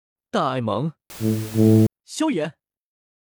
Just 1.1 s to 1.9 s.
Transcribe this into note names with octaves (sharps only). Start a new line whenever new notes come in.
A2
A2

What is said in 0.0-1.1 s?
：“大爱盟，